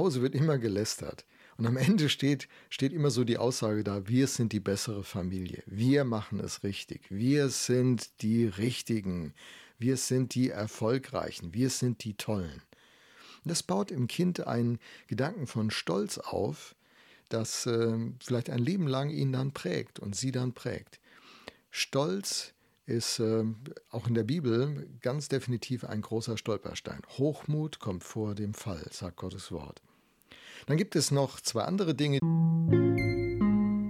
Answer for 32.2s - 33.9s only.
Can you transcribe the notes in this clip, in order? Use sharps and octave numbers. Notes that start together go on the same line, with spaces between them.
E3
A2 C#4 F4
G#1 C7
G#3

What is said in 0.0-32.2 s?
Hause wird immer gelästert. Und am Ende steht, steht immer so die Aussage da, wir sind die bessere Familie. Wir machen es richtig. Wir sind die Richtigen. Wir sind die Erfolgreichen. Wir sind die Tollen. das baut im Kind einen Gedanken von Stolz auf, das äh, vielleicht ein Leben lang ihn dann prägt und sie dann prägt. Stolz ist äh, auch in der Bibel ganz definitiv ein großer Stolperstein. Hochmut kommt vor dem Fall, sagt Gottes Wort. Dann gibt es noch zwei andere Dinge,